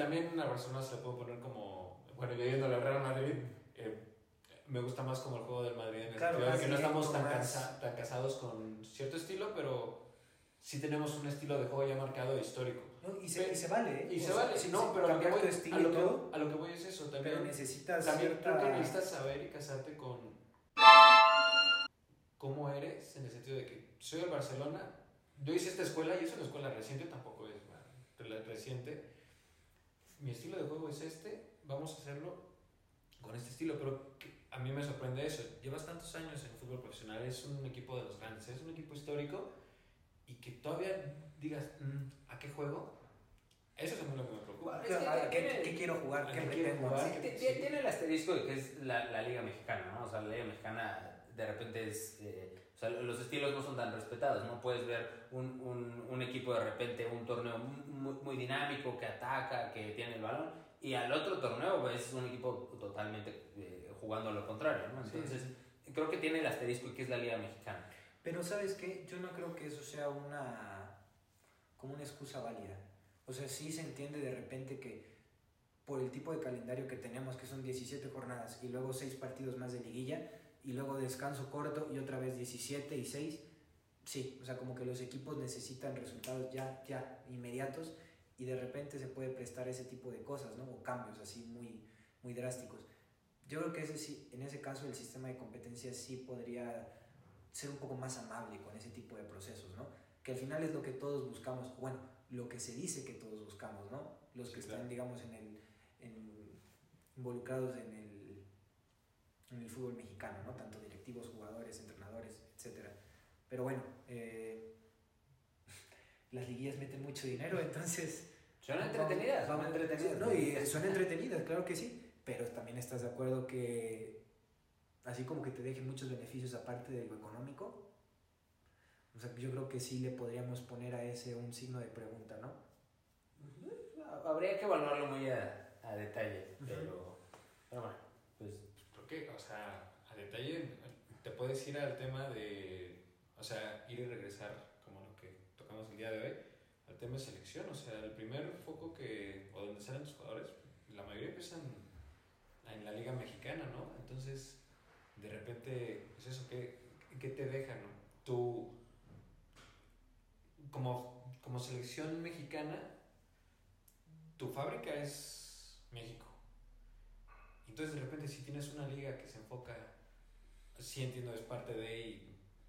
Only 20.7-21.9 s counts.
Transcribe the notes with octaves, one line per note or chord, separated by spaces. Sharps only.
E5 A5 C6 D6 E6
F6